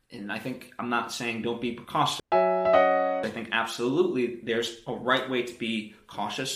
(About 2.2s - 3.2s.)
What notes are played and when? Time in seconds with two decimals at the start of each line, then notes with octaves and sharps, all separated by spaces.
2.32 F#3 E5 G#5
2.65 E5
2.73 C#4 D#5 F#5